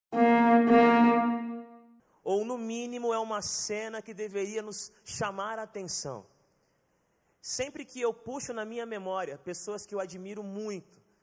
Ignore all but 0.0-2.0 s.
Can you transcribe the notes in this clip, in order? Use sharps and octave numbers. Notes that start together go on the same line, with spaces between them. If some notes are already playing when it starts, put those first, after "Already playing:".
A#3
A#3